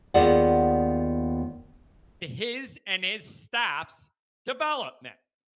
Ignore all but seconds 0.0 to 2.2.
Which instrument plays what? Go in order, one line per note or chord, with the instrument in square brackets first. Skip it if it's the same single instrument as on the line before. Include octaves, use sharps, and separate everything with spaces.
[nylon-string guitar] D#2 B3 F4 G#4 D5 F#5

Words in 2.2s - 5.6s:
his and his staff's development.